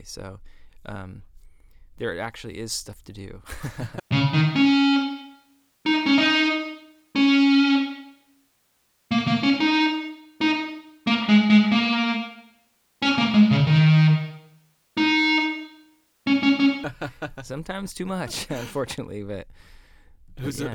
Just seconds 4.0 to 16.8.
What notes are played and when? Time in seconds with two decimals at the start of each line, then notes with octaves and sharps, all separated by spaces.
4.12 C#3
4.33 D#3
4.56 C#4
5.86 D#4
6.06 C#4
6.18 D#4
7.16 C#4
9.11 A#3
9.27 A#3
9.43 C#4
9.60 D#4
10.41 D#4
11.07 A#3
11.29 G#3
11.50 G#3
11.72 A#3
13.02 C#4
13.18 A#3
13.34 G#3
13.51 C#3
13.67 D#3
14.97 D#4
16.27 C#4
16.43 C#4
16.60 C#4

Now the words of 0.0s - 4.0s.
So um, there actually is stuff to do.